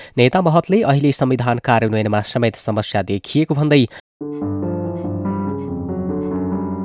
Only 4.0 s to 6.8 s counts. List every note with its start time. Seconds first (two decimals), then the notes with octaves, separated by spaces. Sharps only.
4.21 D3
4.41 G2
4.62 F3
4.84 E3
5.04 G2
5.25 G3
5.47 C#3
5.67 F2
5.89 F#3
6.09 D3
6.31 F#2
6.51 G3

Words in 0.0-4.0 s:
नेता महतले अहिले संविधान कार्यान्वयनमा समेत समस्या देखिएको भन्दै